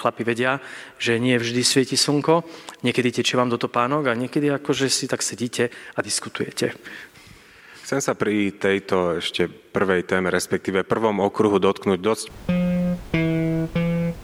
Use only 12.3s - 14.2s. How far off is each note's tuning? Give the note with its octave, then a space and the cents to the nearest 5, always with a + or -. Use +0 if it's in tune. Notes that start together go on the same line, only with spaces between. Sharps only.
F3 +35
E3 -25
E3 +45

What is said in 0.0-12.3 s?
chlapi vedia, že nie vždy svieti slnko, niekedy tečie vám do topánok a niekedy akože si tak sedíte a diskutujete. Chcem sa pri tejto ešte prvej téme, respektíve prvom okruhu dotknúť dosť